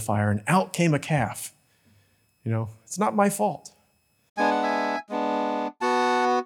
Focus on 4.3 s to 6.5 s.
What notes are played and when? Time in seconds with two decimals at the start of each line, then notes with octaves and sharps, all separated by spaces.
4.37 G#3 B3 D4 G#5
4.51 F#5
4.63 E5 G#5
5.09 G#3 B3 D4
5.81 B3 F#4 F#5 A5